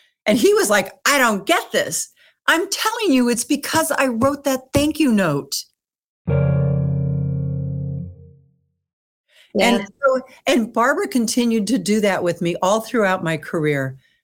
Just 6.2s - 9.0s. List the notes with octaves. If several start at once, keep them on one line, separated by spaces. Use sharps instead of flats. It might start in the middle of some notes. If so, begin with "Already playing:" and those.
F2 C#3 A#4 C#5 D5